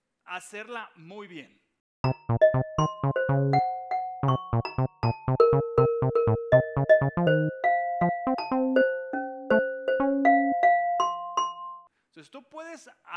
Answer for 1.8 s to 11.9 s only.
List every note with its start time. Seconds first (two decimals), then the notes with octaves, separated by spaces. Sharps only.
2.04 C3 A#5
2.29 A#2
2.42 D#5
2.54 C3
2.78 D#3 C6
3.04 C#3
3.16 C5
3.29 C#3
3.53 F#5
3.91 F#5
4.23 C#3
4.28 C3 C#6
4.53 A#2
4.65 A#5
4.78 C3
5.03 A#2 A5
5.28 C3
5.40 A#4
5.53 C#3
5.78 C3 A#4
6.02 C3
6.15 A#4
6.27 A2
6.52 C3 D#5
6.77 C#3
6.89 D#5
7.01 C#3
7.17 F3
7.27 D#3 C5
7.64 F5
8.01 F3 F5
8.27 C4
8.38 A5
8.51 C4
8.76 C5
9.13 C#4
9.50 A3 C5
9.88 C5
10.00 C#4
10.25 F5
10.63 F5
11.00 C6
11.37 C6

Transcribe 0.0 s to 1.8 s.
hacerla muy bien.